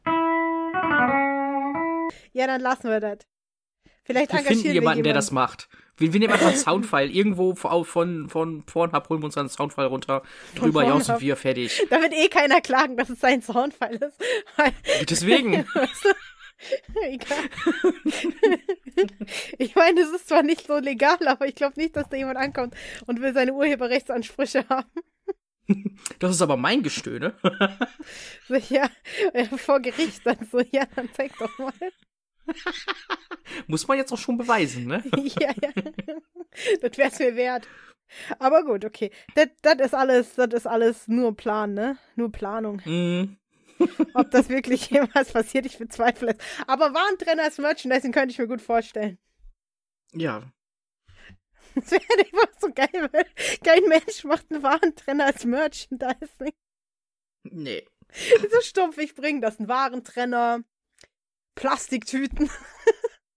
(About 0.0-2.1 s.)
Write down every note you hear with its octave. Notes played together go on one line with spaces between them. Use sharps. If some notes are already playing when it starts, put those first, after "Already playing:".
E4
F#4
E4
D4
B3
C#4
E4